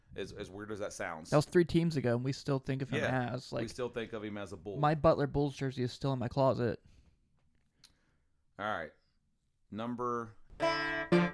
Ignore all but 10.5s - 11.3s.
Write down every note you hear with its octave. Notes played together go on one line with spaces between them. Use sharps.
D3 E4
D3 F3 D5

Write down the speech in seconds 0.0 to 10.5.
As as weird as that sounds, That was three teams ago, and we still think of him yeah, as like we still think of him as a Bull. my Butler Bulls jersey is still in my closet. All right, number